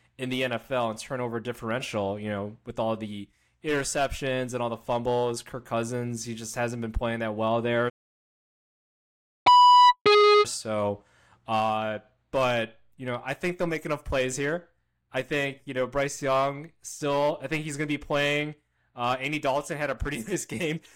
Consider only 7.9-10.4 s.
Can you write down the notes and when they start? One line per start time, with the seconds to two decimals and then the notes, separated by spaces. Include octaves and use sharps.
9.47 B5
10.06 G#4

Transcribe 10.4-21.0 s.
So, uh, but, you know, I think they'll make enough plays here. I think, you know, Bryce Young still, I think he's going to be playing. Uh, Andy Dalton had a pretty nice game.